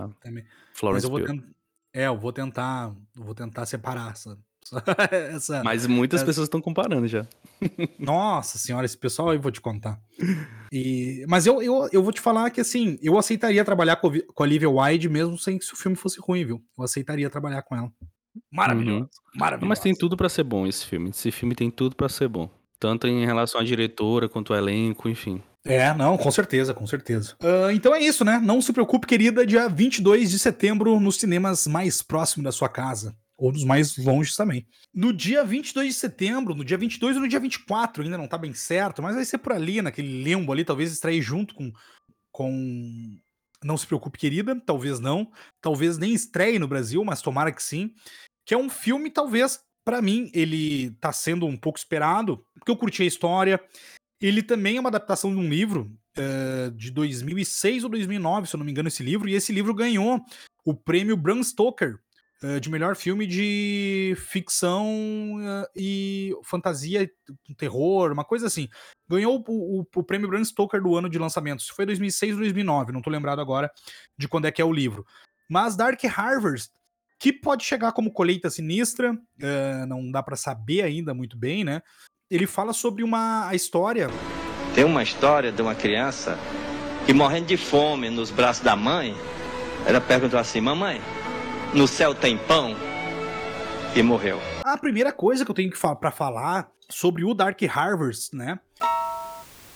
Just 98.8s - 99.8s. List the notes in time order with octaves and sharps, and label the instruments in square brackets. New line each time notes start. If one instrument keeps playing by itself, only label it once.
[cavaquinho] E5 A#5 C#6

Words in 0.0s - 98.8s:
Da também. Florence Mas eu vou. É, eu vou tentar. vou tentar separar essa, essa, Mas muitas essa... pessoas estão comparando já. Nossa senhora, esse pessoal eu vou te contar. E, mas eu, eu, eu vou te falar que assim, eu aceitaria trabalhar com, com a Olivia Wilde mesmo sem que o filme fosse ruim, viu? Eu aceitaria trabalhar com ela. Maravilhoso. Uhum. Maravilhoso. Mas tem tudo para ser bom esse filme. Esse filme tem tudo para ser bom. Tanto em relação à diretora quanto ao elenco, enfim. É, não, com certeza, com certeza. Uh, então é isso, né? Não se preocupe, querida, dia 22 de setembro nos cinemas mais próximos da sua casa ou dos mais longes também. No dia 22 de setembro, no dia 22 ou no dia 24, ainda não tá bem certo, mas vai ser por ali, naquele limbo ali, talvez estreie junto com, com Não Se Preocupe Querida, talvez não, talvez nem estreie no Brasil, mas tomara que sim, que é um filme, talvez, para mim, ele tá sendo um pouco esperado, porque eu curti a história, ele também é uma adaptação de um livro uh, de 2006 ou 2009, se eu não me engano, esse livro, e esse livro ganhou o prêmio Bram Stoker de melhor filme de ficção uh, e fantasia, terror, uma coisa assim. Ganhou o, o, o, prêmio Bram Stoker do ano de lançamento. Se foi 2006 ou 2009, não tô lembrado agora de quando é que é o livro. Mas Dark Harvest que pode chegar como colheita sinistra, uh, não dá para saber ainda muito bem, né? Ele fala sobre uma a história. Tem uma história de uma criança que morrendo de fome nos braços da mãe, ela perguntou assim: Mamãe, no céu tem pão? E morreu. A primeira coisa que eu tenho que falar para falar sobre o Dark Harvest, né?